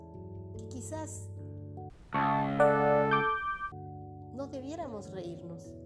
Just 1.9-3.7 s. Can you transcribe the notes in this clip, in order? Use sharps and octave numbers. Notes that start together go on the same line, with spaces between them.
C#2 A5 C#6
A4 D5 F#5
D6 G6